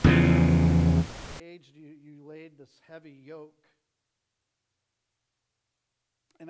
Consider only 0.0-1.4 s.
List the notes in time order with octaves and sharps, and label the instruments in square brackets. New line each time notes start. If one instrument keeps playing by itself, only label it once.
[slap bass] E2 C#3 F3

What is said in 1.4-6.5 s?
aged, you, you laid this heavy yoke. And